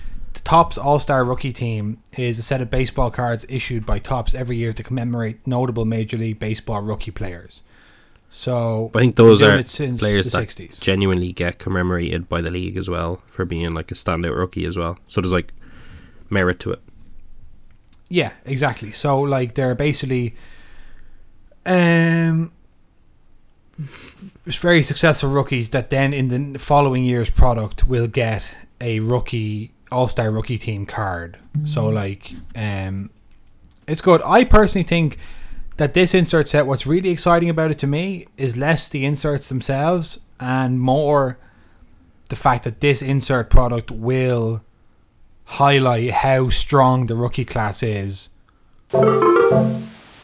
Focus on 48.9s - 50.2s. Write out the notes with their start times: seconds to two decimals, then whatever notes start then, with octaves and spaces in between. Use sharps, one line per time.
48.94 C3 F3 A3
49.03 A4
49.08 G4
49.22 F4 A4
49.36 G4 A#4
49.51 C3 F3 A3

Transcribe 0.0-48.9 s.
the Topps All Star Rookie Team is a set of baseball cards issued by Topps every year to commemorate notable Major League Baseball rookie players. So But I think those are players the that sixties. genuinely get commemorated by the league as well for being like a standout rookie as well. So there's like merit to it. Yeah, exactly. So like they're basically um it's very successful rookies that then in the following year's product will get a rookie all-star rookie team card. So like um it's good. I personally think that this insert set what's really exciting about it to me is less the inserts themselves and more the fact that this insert product will highlight how strong the rookie class is